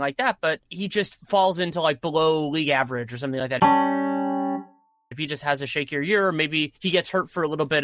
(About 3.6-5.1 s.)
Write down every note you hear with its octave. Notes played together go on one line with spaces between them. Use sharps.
G3 C#4 A5 C#6